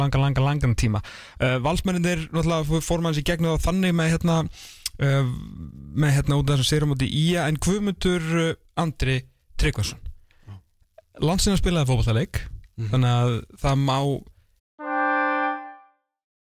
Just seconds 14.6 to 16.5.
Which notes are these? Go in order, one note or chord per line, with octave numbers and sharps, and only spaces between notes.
D4 C5 G5